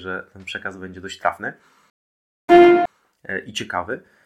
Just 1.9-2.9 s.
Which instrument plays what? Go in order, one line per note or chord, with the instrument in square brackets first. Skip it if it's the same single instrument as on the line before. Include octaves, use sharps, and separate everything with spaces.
[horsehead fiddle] F4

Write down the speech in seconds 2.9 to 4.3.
e, i ciekawy.